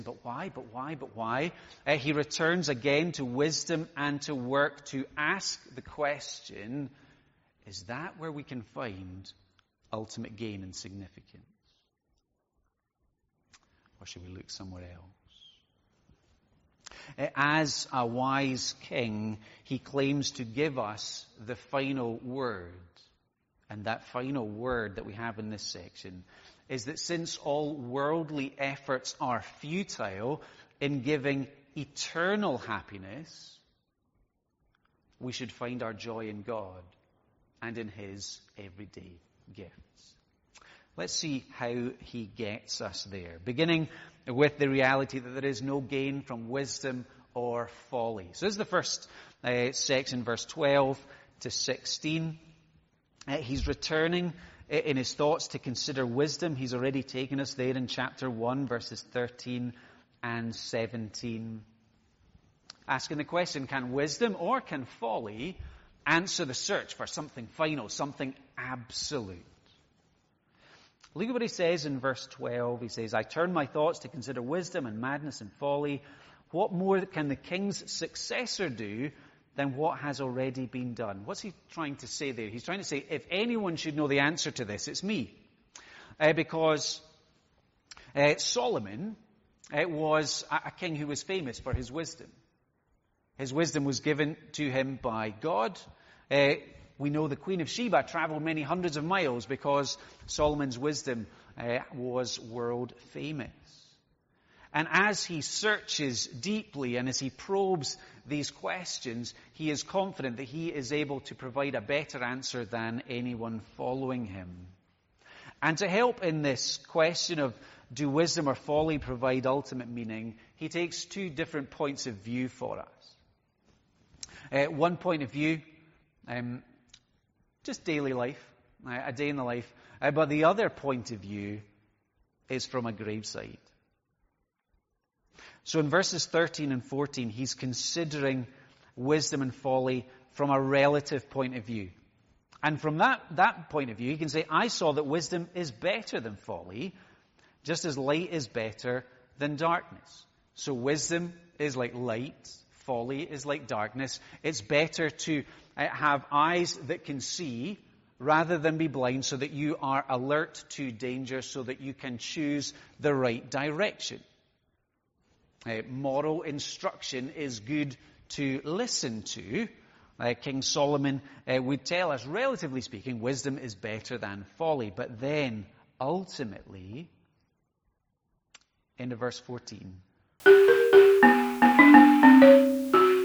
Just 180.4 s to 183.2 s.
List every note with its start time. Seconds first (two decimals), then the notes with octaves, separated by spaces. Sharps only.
180.46 G4
180.68 A#4
180.93 G4
181.23 B3
181.62 B3
181.79 D4
181.94 B3
182.23 C4
182.42 C#5
182.94 F#4